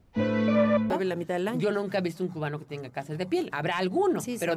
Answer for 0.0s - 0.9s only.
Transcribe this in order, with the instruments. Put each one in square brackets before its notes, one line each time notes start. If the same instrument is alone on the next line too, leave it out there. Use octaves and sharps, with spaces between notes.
[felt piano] A2 D4 C5 [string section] A3 B4
[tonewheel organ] D5